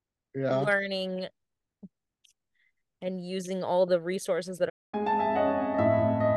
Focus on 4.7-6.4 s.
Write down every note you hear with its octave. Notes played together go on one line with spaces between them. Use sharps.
G#3 G#5
A5
E5 G#5
C#4 D#5 F#5
D#5
A2 E5
D#5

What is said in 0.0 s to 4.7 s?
Yeah. learning and using all the resources that